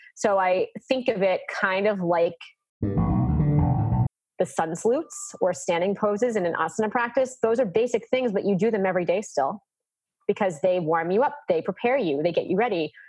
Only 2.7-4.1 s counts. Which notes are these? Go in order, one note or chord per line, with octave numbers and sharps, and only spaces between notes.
G2
A1
B1
D2
D3
E1
A2
B1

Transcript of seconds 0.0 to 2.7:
So I think of it kind of like